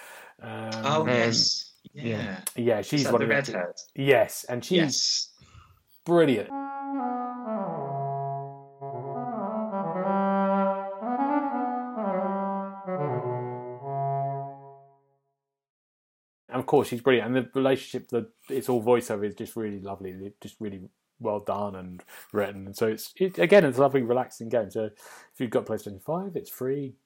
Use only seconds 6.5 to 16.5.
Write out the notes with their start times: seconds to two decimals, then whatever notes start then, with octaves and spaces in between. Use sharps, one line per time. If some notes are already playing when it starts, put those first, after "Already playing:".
Already playing: C#4
6.93 C#4
7.00 B3
7.46 A3
7.57 G3
7.68 E3
7.80 C#3
8.81 C#3
8.92 B2
9.03 C#3
9.15 B3
9.26 B3
9.33 A3
9.41 G3
9.48 A3
9.71 G3
9.83 E3
9.93 F#3
10.05 G3
11.02 A3
11.06 B3
11.18 C#4
11.29 D4
11.41 C#4
11.52 B3
11.96 A3
12.05 G3
12.13 F#3
12.20 G3
12.87 F#3
12.98 D3
13.09 B2
13.21 B2
13.78 C#3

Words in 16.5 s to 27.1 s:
Of course, she's brilliant, and the relationship, the it's all voiceover is just really lovely. It's just really well done and written. And so it's it, again, it's a lovely, relaxing game. So if you've got PlayStation Five, it's free.